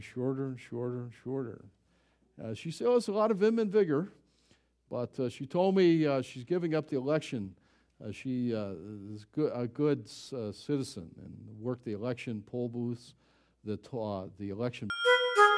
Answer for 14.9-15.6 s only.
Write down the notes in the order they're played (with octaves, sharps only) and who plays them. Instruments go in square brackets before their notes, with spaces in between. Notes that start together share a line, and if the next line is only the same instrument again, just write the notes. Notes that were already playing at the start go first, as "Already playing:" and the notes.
Already playing: [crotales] F6
[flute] B4
G#4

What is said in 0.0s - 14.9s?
shorter and shorter and shorter. Uh, she still has a lot of vim and vigor, but uh, she told me uh, she's giving up the election. Uh, she uh, is good, a good uh, citizen and worked the election poll booths, the, the election